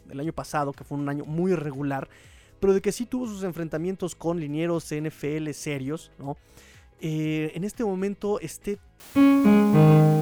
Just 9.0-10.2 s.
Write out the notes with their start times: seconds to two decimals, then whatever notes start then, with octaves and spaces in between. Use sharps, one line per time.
9.15 C#4
9.44 G#3
9.74 D#3